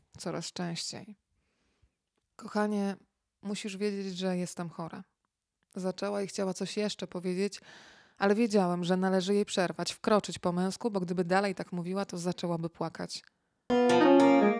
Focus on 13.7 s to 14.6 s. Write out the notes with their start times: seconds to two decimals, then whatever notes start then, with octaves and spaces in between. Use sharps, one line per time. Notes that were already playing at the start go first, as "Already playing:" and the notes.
Already playing: B3 F4
13.89 F3
14.01 D#4
14.05 C#4
14.20 A#3
14.41 G#3